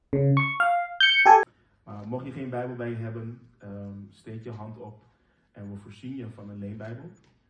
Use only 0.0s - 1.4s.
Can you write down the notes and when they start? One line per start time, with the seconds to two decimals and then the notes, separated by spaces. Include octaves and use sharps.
0.13 C#3
0.37 C#6
0.60 F5
1.00 G6 C#7
1.26 G4 A4 G#5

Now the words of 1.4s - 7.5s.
Maar mocht je geen Bijbel bij je hebben, ehm, steek je hand op en we voorzien je van een leenbijbel.